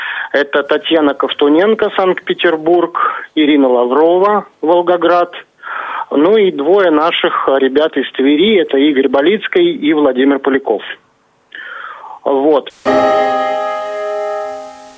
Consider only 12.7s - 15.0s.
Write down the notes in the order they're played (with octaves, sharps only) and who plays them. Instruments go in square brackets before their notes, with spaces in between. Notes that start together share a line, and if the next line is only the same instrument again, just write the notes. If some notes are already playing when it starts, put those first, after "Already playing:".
[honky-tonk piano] C4 G#4 D#5